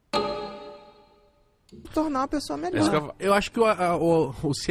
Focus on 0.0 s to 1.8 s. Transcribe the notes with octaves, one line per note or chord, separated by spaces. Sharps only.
D4 G#4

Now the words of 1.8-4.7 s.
tornar uma pessoa melhor. Eu acho que o, a, o, o, se